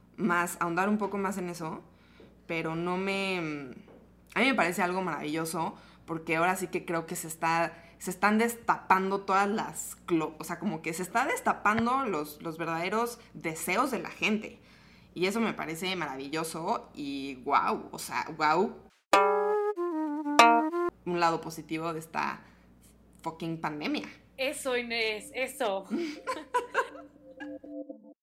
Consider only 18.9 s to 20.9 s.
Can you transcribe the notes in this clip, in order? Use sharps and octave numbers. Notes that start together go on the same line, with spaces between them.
G3 G#4
F4
D#4
D4
D#4
D4
A#3 D#4
F4